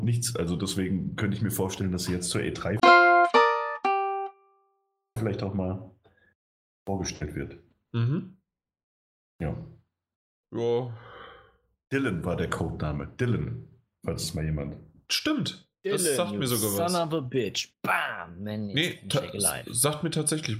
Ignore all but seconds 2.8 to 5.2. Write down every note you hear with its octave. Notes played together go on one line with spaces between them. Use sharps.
F4 C5 F5
A#4 D5 A5 D#6
G4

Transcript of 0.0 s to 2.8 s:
nichts. Also deswegen könnte ich mir vorstellen, dass sie jetzt zur E3